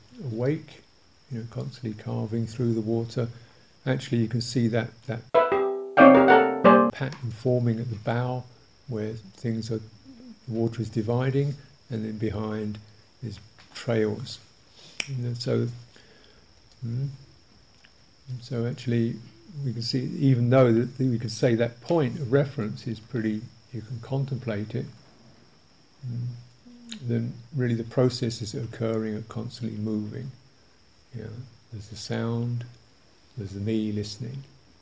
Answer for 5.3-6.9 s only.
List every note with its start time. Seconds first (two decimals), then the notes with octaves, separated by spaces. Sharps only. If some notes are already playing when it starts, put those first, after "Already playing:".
5.34 B4 E5
5.52 G4
5.97 C4 D#4 C#5 D5 F5 G5
6.15 G4 A#4
6.28 A4 A#4 F#5
6.64 G3 A#3 C5 D5 G#5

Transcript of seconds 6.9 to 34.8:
pattern forming at the bow, where things are, the water is dividing, and then behind is trails. So, mm, so actually, we can see even though that we can say that point of reference is pretty, you can contemplate it. Mm, then really the processes occurring are constantly moving. You know, there's the sound, there's the me listening,